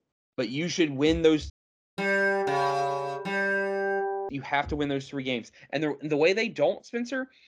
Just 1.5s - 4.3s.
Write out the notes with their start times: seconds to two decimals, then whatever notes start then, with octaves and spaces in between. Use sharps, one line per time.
1.98 G3
2.47 C#3
3.25 G3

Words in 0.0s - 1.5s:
But you should win those.